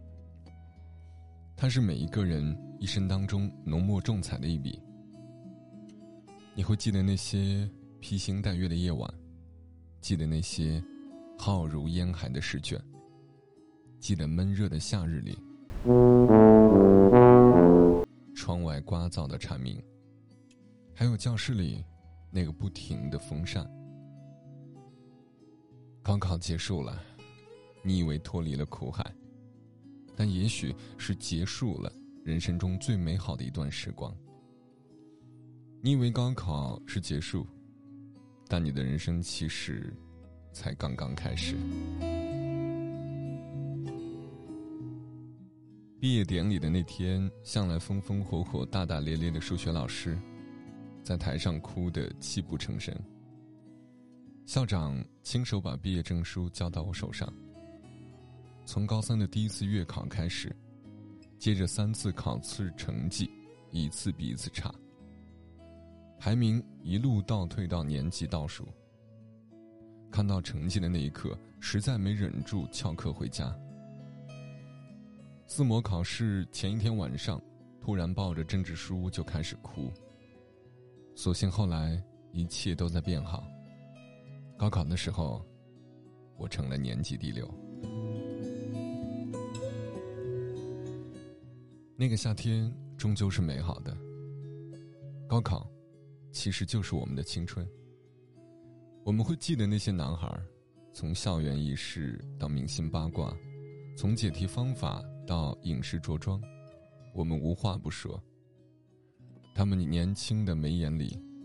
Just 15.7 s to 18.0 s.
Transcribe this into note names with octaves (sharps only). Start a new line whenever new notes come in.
B2
A2
G2
B2
F2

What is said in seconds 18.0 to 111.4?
窗外聒噪的蝉鸣，还有教室里那个不停的风扇。高考结束了，你以为脱离了苦海，但也许是结束了人生中最美好的一段时光。你以为高考是结束。但你的人生其实才刚刚开始。毕业典礼的那天，向来风风火火、大大咧咧的数学老师，在台上哭得泣不成声。校长亲手把毕业证书交到我手上。从高三的第一次月考开始，接着三次考试成绩一次比一次差。排名一路倒退到年级倒数。看到成绩的那一刻，实在没忍住翘课回家。自模考试前一天晚上，突然抱着政治书就开始哭。所幸后来一切都在变好。高考的时候，我成了年级第六。那个夏天终究是美好的。高考。其实就是我们的青春。我们会记得那些男孩，从校园轶事到明星八卦，从解题方法到影视着装，我们无话不说。他们年轻的眉眼里，